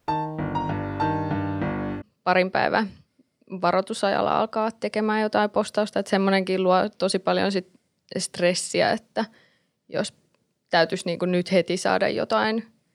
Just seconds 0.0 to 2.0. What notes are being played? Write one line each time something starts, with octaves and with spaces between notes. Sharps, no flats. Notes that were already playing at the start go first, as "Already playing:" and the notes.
D#3 A5
G1
A#5
G2
D#3 A5
G2
G1